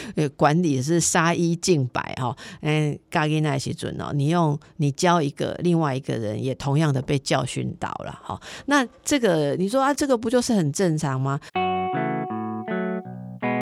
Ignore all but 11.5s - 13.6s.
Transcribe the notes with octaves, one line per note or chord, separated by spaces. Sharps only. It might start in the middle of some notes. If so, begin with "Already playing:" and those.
F#2 F#4
C#3 E3 A3
A2
F#3 A3
B1
B2 G#3 B3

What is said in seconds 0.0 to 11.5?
呃管理是杀一儆百哈。嗯，嘎给那些准哦，你用你教一个，另外一个人也同样的被教训到了哈。那这个你说啊，这个不就是很正常吗？